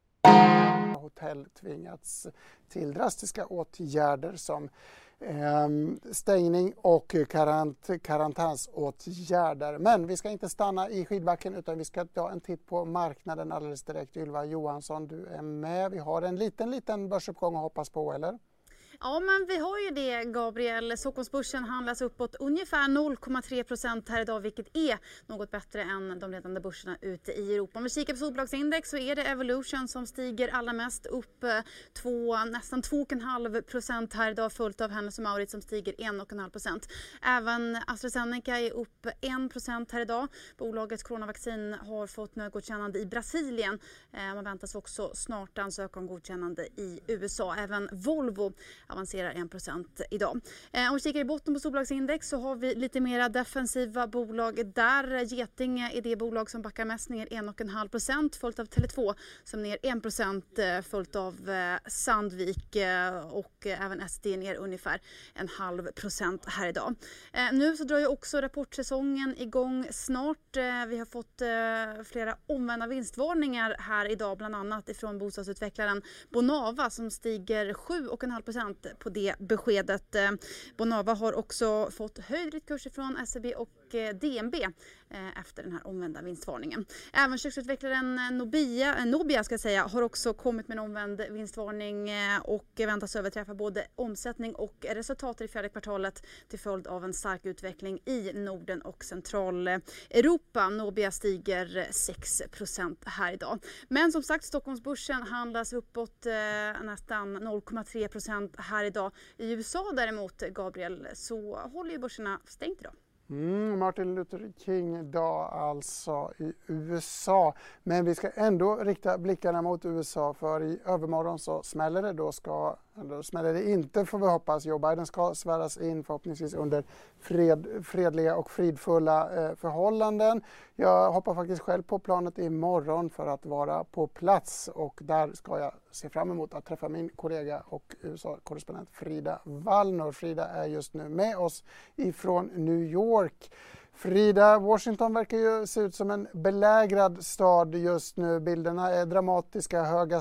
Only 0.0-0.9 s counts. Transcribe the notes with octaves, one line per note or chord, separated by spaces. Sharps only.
D#3 F3 G#3 F#5 A#5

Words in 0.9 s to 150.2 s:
hotell tvingats till drastiska åtgärder som ehm, stängning och karant karantänsåtgärder. Men vi ska inte stanna i skidbacken utan vi ska ta en titt på marknaden alldeles direkt. Ylva Johansson, du är med. Vi har en liten, liten börsuppgång att hoppas på, eller? Ja, men vi har ju det Gabriel. Stockholmsbörsen handlas uppåt ungefär 0,3 procent här idag, vilket är något bättre än de ledande börserna ute i Europa. Om vi kikar på storbolagsindex så är det Evolution som stiger allra mest, upp eh, två, nästan 2,5 procent här idag, följt av Hennes Mauritz som stiger 1,5 procent. Även AstraZeneca är upp 1 procent här idag. Bolagets coronavaccin har fått nödgodkännande i Brasilien. Eh, man väntas också snart ansöka om godkännande i USA. Även Volvo avancerar 1% idag. Eh, om vi kikar i botten på storbolagsindex så har vi lite mer defensiva bolag där. Getinge är det bolag som backar mest ner 1,5% följt av Tele2 som ner 1 % eh, följt av eh, Sandvik eh, och även SD ner ungefär en halv procent här idag. Eh, nu så drar ju också rapportsäsongen igång snart. Vi har fått flera omvända vinstvarningar här idag, bland annat ifrån bostadsutvecklaren Bonava som stiger 7,5 på det beskedet. Eh, Bonava har också fått höjd riktkurs från SEB och Eh, DNB eh, efter den här omvända vinstvarningen. Även köksutvecklaren eh, Nobia, Nobia ska säga, har också kommit med en omvänd vinstvarning och väntas överträffa både omsättning och resultat i fjärde kvartalet till följd av en stark utveckling i Norden och Centraleuropa. Nobia stiger 6% här idag. Men som sagt, Stockholmsbörsen handlas uppåt nästan 0,3% här idag. I USA däremot, Gabriel, så håller ju börserna stängt idag. Mm, Martin Luther King-dag alltså i USA. Men vi ska ändå rikta blickarna mot USA för i övermorgon så smäller det. Då ska då smäller det inte får vi hoppas. Joe Biden ska sväras in förhoppningsvis under fred, fredliga och fridfulla eh, förhållanden. Jag hoppar faktiskt själv på planet imorgon för att vara på plats och där ska jag se fram emot att träffa min kollega och USA-korrespondent Frida Wallner. Frida är just nu med oss ifrån New York. Frida, Washington verkar ju se ut som en belägrad stad just nu. Bilderna är dramatiska, höga